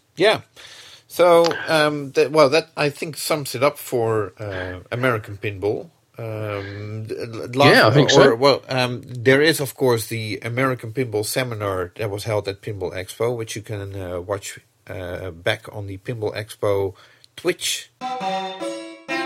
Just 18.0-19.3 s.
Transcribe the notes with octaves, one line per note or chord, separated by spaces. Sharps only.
B3
F#3
E4 C#5
C4 E4 F4